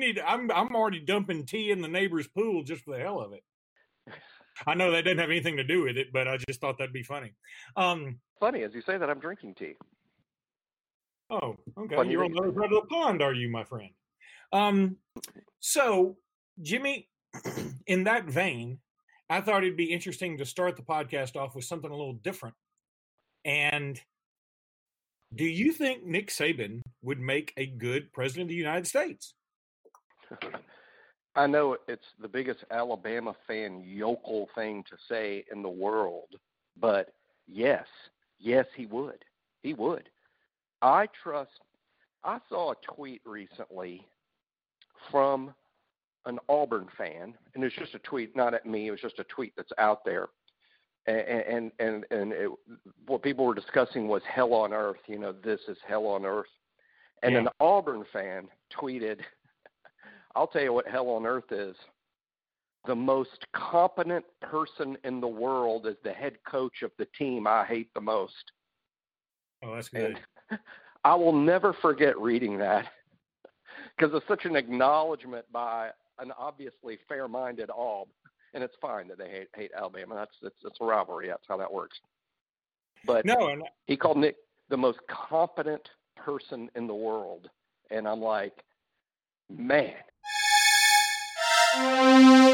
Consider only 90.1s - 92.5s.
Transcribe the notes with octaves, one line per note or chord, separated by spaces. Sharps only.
G#5 A6 C#7
E5 F5 A#5 G6 A6
C4